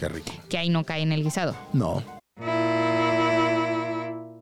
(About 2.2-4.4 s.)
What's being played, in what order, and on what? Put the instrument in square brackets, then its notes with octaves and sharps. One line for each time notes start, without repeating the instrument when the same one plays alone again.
[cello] A#2 E4